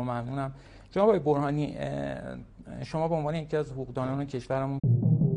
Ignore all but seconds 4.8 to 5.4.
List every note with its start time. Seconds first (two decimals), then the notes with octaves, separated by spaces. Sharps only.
4.84 A#2
5.02 D#3
5.21 C3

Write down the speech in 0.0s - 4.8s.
ممنونم. جناب برهانی شما به عنوان یکی از حقوقدانان کشورمون